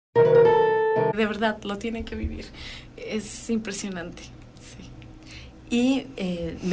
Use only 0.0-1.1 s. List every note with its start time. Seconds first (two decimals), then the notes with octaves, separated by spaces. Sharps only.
0.15 C3 D#3 F#3 A#4
0.25 B4
0.35 A#4
0.45 A4
0.96 C3 D#3 G3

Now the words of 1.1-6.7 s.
verdad lo tienen que vivir. Es impresionante. Y eh,